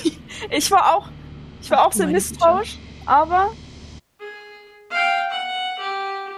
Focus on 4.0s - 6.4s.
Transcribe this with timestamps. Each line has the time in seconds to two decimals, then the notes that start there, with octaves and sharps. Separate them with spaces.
4.20 G#4
4.90 F5 G5
5.30 F#5
5.79 G4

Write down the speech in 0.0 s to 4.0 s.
ich war auch, ich war auch sehr misstrauisch, aber